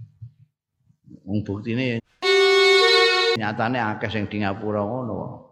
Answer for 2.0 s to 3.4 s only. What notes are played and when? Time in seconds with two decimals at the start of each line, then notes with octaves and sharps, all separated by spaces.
2.24 F#4 G4
2.80 A#4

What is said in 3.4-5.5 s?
nyatane akeh sing di ngapura ngono.